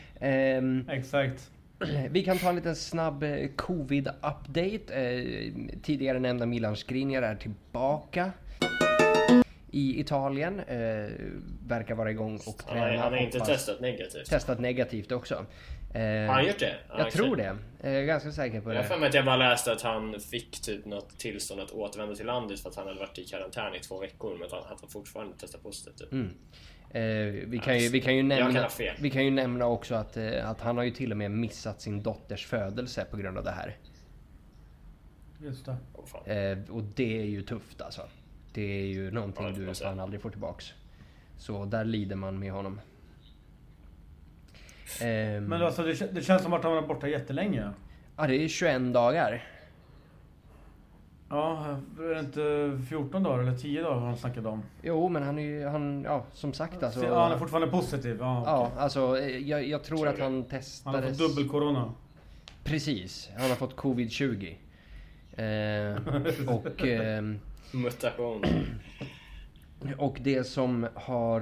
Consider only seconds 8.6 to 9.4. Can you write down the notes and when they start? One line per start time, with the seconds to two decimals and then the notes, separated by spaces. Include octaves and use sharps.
8.62 F#5
8.81 D#5
8.99 A4
9.14 A#5
9.28 B3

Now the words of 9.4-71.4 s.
i Italien. Eh, verkar vara igång och tränar. Han har inte testat negativt. Testat negativt också. Eh, har han gjort det? jag okay. tror det. Jag är ganska säker på det. Jag har för mig att jag bara läste att han fick typ något tillstånd att återvända till landet för att han hade varit i karantän i två veckor men att han, fortfarande testat positivt. Typ. Mm. Eh, vi, kan ju, vi, kan ju nämna, vi kan ju nämna också att, eh, att han har ju till och med missat sin dotters födelse på grund av det här. Just det. Oh, eh, och det är ju tufft alltså. Det är ju någonting ja, du fan aldrig får tillbaks. Så där lider man med honom. Ehm, Men alltså det, det känns som att han var borta jättelänge. Ja, det är 21 dagar. Ja, är det inte 14 dagar eller 10 dagar han snackade om? Jo, men han är ju, han, ja som sagt alltså. Ja, han är fortfarande positiv? Ja, okay. ja alltså jag, jag tror att han testades... Han har fått dubbel-corona? Precis, han har fått covid-20. Eh, och... Eh, Mutation. Och det som har...